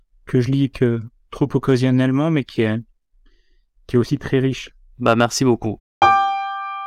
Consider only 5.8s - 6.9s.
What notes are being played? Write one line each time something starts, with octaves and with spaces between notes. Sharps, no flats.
G5 D6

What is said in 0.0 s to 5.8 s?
que je lis que trop occasionnellement, mais qui est, qui est aussi très riche. Bah merci beaucoup.